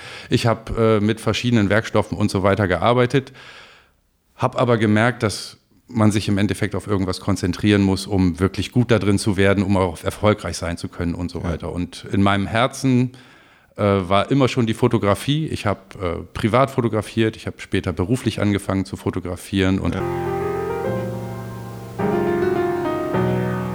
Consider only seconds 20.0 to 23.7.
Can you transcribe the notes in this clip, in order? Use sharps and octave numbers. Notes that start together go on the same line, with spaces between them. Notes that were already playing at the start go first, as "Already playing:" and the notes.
Already playing: F2 C3 F3
G4
G#4
A4
A#4
C2 A#2 F#3 C5
G#1 F#2 C#3 G4
F4
F4
F#4
F4
D#4
E2 B2 F#3